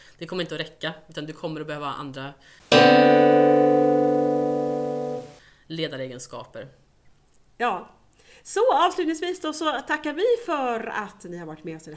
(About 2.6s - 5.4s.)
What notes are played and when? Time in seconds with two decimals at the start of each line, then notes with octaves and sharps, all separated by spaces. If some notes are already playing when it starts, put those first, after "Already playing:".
2.72 D3 B3 C4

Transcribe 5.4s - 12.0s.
ledaregenskaper. Ja. Så avslutningsvis då så tackar vi för att ni har varit med oss i det